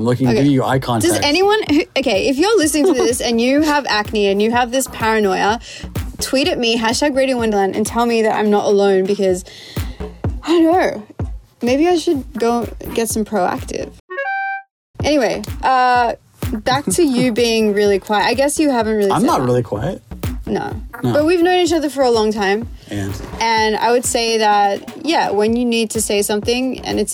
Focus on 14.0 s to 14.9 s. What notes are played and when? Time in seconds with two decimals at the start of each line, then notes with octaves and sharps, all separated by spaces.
14.10 F#4
14.17 C#5
14.24 G5